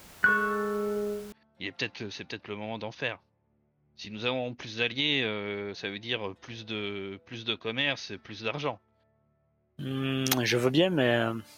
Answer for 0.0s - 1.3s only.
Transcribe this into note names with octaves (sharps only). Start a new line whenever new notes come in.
G#3 A4 C#6 F#6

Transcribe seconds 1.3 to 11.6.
Il est peut-être c'est peut-être le moment d'en faire. Si nous avons plus d'alliés, euh, ça veut dire plus de plus de commerce, et plus d'argent. Hmm, Je veux bien, mais euh,